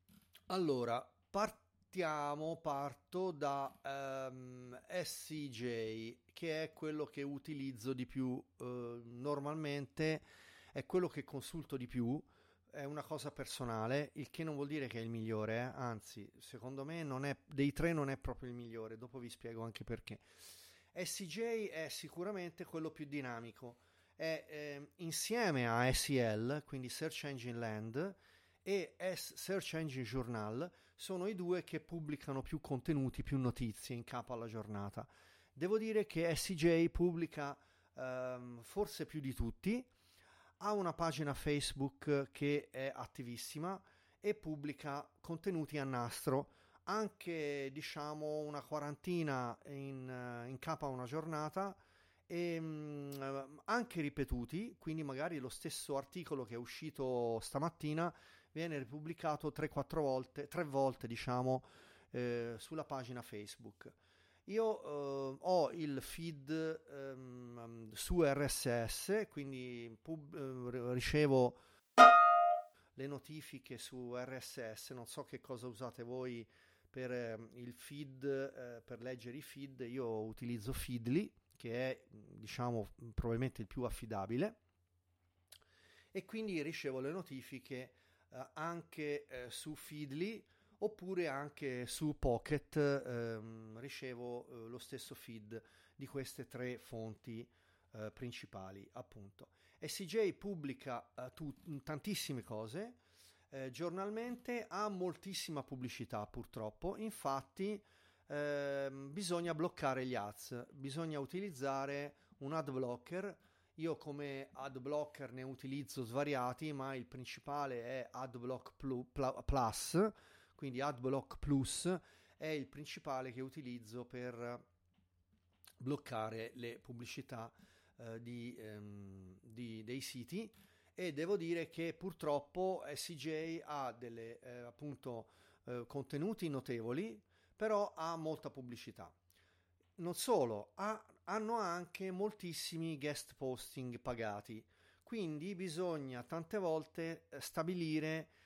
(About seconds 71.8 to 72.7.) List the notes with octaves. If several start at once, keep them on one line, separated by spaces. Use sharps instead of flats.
D#5 F5 D#6